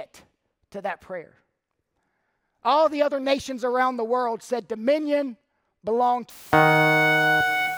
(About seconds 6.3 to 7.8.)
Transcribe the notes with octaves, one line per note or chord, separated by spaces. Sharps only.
D#3 F#5